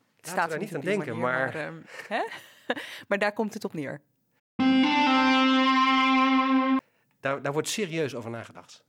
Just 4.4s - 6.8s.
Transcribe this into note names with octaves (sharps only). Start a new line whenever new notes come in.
C4
D4
C4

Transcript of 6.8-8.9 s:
Daar, daar wordt serieus over nagedacht.